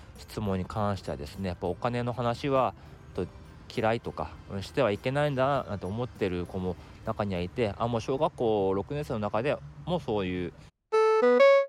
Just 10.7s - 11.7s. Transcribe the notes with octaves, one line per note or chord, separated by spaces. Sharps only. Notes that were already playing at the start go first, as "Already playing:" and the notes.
A4
B3
C#5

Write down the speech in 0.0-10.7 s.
質問に関してはですねやっぱお金の話はと嫌いとかしてはいけないんだなんて思ってる子も 中にはいてあもう小学校6年生の中でもそういう